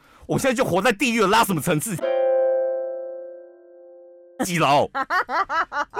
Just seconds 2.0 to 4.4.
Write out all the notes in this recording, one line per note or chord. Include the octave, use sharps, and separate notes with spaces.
E4 F4 C5 C#5 D#5 G5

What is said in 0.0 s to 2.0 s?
我现在就活在地狱了，拉什么层次？